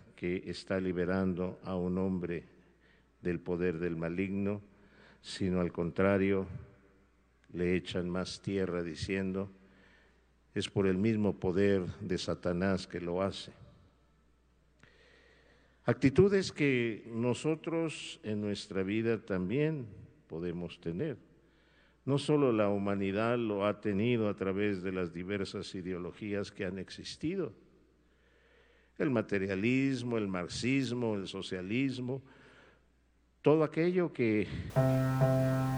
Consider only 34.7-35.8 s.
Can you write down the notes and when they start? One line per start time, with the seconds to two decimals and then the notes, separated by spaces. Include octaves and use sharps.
34.76 C3
35.21 C3